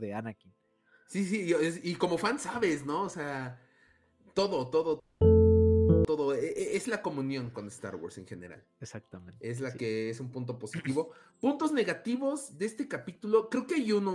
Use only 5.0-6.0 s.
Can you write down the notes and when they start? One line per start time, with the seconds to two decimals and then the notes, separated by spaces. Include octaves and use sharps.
5.21 F2 E3 A3 A4
5.89 E3